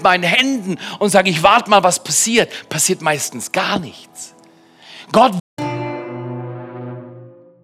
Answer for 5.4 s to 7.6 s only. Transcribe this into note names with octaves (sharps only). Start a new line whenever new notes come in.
B2 F3 D4